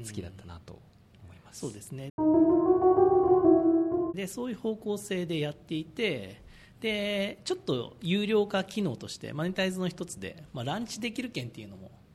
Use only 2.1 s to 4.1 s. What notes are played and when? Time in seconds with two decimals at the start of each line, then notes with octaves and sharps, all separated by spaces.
2.18 D#4
2.34 E4
2.49 F4
2.66 F#4
2.82 F#4
2.97 G4
3.13 F#4
3.23 F4
3.28 F#4
3.44 E4
3.92 F4